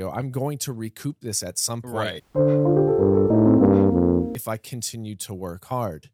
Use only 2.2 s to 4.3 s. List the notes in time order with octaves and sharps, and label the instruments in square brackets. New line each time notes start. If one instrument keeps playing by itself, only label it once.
[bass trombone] D3 [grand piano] C5
[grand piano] F4
G4
A4
[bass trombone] G2 [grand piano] A#4
[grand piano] A4
[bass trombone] A2 [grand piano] D#4
[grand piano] C4
[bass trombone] G2 [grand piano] A#3
[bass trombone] F2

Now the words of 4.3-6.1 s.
if I continue to work hard.